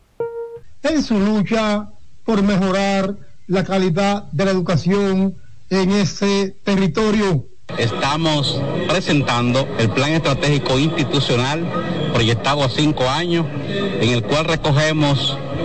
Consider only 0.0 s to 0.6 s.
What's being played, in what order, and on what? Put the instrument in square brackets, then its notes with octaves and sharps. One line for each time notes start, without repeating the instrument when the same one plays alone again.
[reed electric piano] A#4